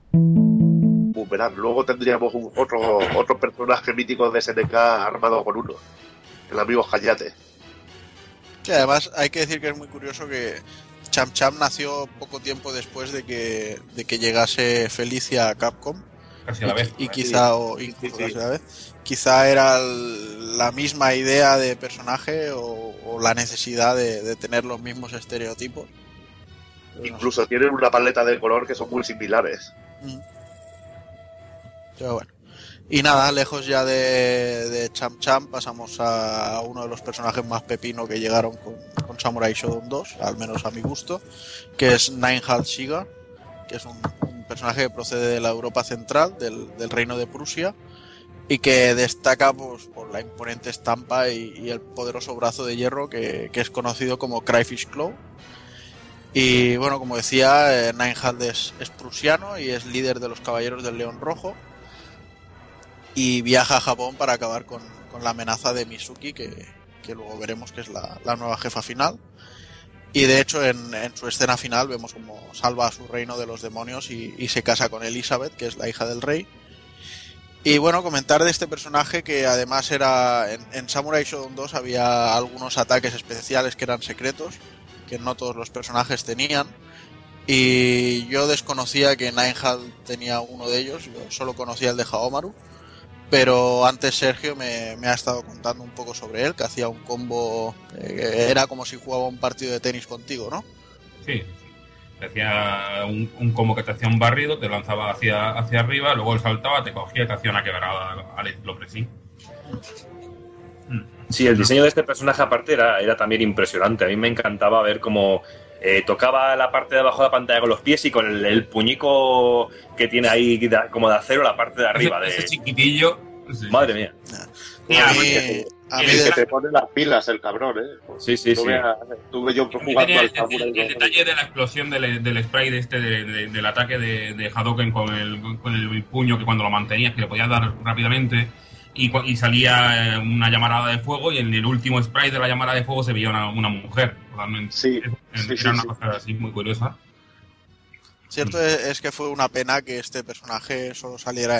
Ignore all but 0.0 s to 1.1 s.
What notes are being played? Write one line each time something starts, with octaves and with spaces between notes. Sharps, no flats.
E3
A3
E3
A3